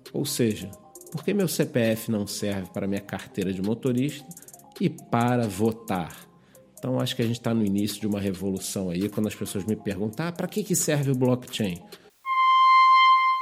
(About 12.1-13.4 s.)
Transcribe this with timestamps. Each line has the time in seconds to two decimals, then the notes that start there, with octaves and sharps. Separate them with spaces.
12.27 C6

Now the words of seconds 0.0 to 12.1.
Ou seja, por que meu CPF não serve para minha carteira de motorista e para votar? Então acho que a gente está no início de uma revolução aí, quando as pessoas me perguntam: ah, para que, que serve o blockchain?